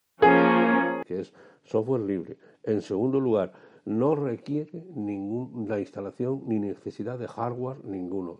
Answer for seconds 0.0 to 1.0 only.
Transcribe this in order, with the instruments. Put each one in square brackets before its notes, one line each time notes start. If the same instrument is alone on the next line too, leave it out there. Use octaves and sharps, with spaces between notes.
[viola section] F3 A#3 C#4 [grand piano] G#4